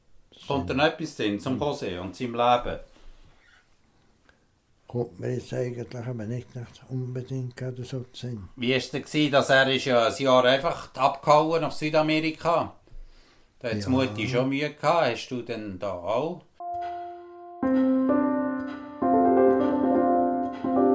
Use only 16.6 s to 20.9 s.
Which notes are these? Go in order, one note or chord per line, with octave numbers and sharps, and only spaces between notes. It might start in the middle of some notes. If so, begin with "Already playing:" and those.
Already playing: F4
C4
D4
C4 F4
F4 A4
G4 C5
G4 C5
C4
D4
D4
C4 F4
D4
C4 F4
C4 F4
D4 G4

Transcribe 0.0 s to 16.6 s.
Kommt sind- noch etwas denn zum Kose und seinem Leben? kommt mir jetzt eigentlich aber nicht nach- unbedingt gerade so zu Sinn. Wie war es denn, dass er ist ja ein Jahr einfach abgehauen nach Südamerika? Da hat Ja. Mutti schon Mühe gehabt. Hast du denn da auch ein